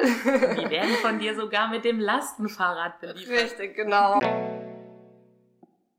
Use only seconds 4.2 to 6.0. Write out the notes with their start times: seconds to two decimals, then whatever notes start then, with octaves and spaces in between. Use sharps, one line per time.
4.21 B2 F#3 A3